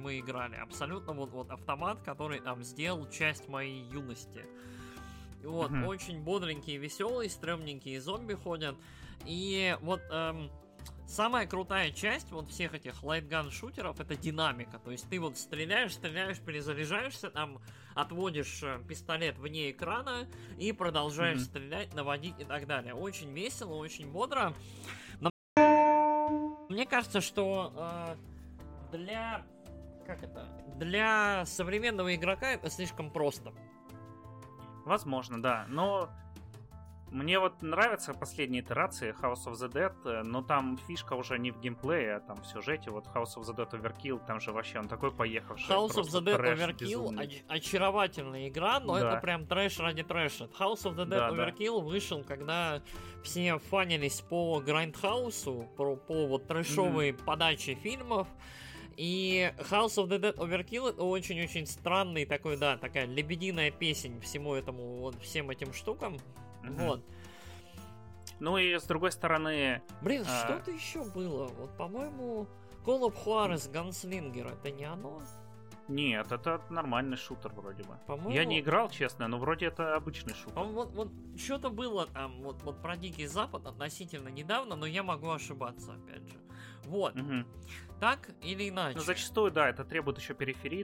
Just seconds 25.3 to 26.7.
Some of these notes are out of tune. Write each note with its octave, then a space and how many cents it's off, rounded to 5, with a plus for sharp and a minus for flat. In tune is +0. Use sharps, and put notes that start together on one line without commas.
D4 +45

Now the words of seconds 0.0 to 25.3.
мы играли. Абсолютно вот, вот автомат, который там сделал часть моей юности. Вот, mm-hmm. очень бодренькие, веселые, стрёмненькие зомби ходят. И вот эм, Самая крутая часть вот всех этих лайтган шутеров это динамика. То есть ты вот стреляешь, стреляешь, перезаряжаешься, там отводишь э, пистолет вне экрана и продолжаешь mm-hmm. стрелять, наводить и так далее. Очень весело, очень бодро. Но